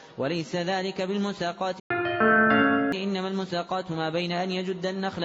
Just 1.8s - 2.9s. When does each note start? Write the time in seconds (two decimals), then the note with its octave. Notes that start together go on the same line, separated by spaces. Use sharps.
1.90 F4
2.05 D#5
2.20 A3
2.50 C#4 F5